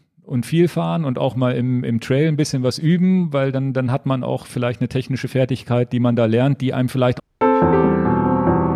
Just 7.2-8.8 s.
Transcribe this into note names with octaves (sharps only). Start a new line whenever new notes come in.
C4 A4
E2
G4
G3
B2
C4
E2